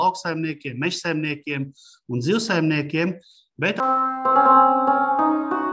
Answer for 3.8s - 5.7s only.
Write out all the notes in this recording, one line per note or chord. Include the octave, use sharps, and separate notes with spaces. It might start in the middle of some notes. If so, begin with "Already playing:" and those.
Already playing: C4
C4
C#4
C4
C#4
D#4
F#4